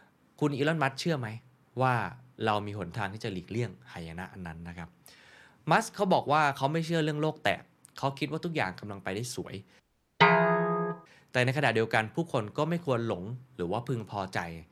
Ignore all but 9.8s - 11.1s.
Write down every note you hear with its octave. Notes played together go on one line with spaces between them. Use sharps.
E3 F3 G#4 A#5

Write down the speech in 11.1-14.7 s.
แต่ในขณะเดียวกันผู้คนก็ไม่ควรหลงหรือว่าพึงพอใจ